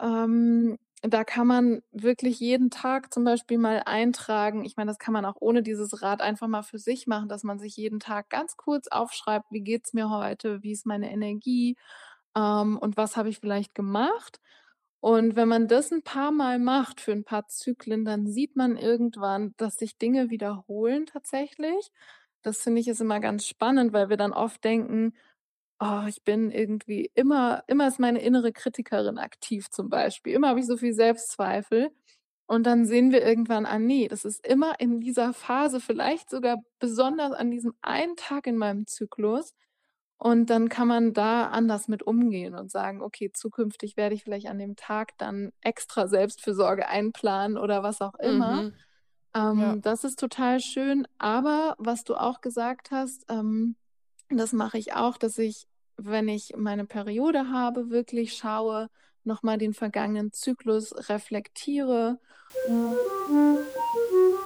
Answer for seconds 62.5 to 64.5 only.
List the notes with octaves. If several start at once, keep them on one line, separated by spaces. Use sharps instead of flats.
C5
A#3
B4
G4
D4
C5
A#5
A#4
F#4
G4